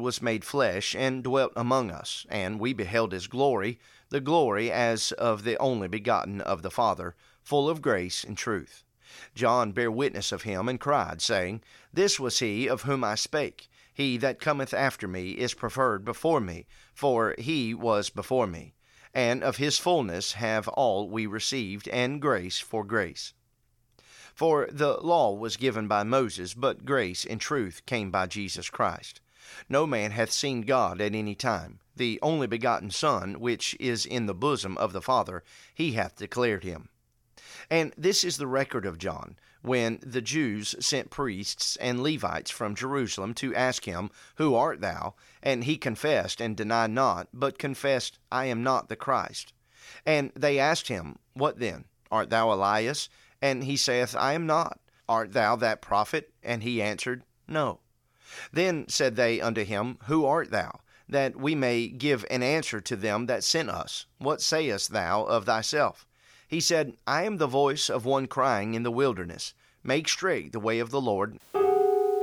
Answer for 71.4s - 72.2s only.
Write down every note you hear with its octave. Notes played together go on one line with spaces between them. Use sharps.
G4 G#4 F#5